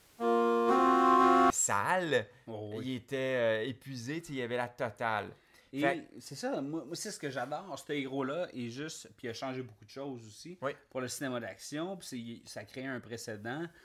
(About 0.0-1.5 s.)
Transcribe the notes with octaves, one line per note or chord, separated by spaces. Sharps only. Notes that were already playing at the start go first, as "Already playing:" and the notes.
A#3 F4
C4 F4 F#4
C4 F4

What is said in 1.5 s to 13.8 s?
sale, Oh, oui. il était euh, épuisé, il avait la totale. Et Fait- c'est ça, moi, moi, c'est ce que j'adore. Ce héros-là est juste, puis il a changé beaucoup de choses aussi Oui. pour le cinéma d'action. Puis ça a créé un précédent,